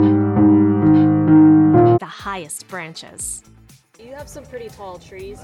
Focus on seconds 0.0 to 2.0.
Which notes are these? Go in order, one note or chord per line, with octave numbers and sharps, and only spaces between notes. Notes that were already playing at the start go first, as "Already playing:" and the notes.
Already playing: G#2 G3
G#2
D#3
D#3
A#2